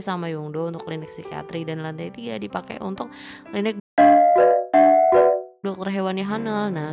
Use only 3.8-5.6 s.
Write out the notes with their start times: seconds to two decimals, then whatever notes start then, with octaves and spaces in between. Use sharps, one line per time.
3.98 D4 D#5 F5
4.36 F#4 B4 D5
4.73 D4 E5 F#5
5.12 F#4 B4 D5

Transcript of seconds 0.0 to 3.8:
sama Yongdo untuk klinik psikiatri dan lantai tiga dipakai untuk klinik